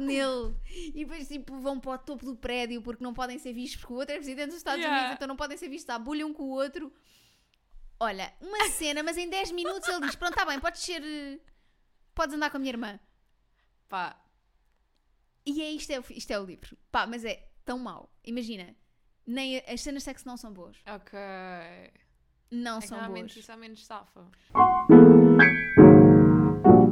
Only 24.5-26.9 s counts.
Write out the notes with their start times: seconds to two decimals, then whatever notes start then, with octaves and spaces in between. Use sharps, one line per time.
24.55 F#5 C6 C#6
24.89 E3 G#3 A#3 B3 A4
25.39 G6 G#6 B6 C#7 D7
25.77 C#2 G#2 D#3 F#3 G#3 A#3
26.64 A#1 F3 G3 F#4